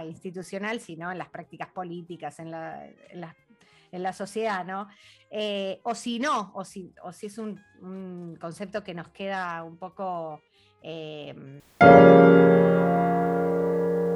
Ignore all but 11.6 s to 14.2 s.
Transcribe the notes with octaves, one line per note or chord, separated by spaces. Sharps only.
F2 C#3 G3 A#3 C#4 F5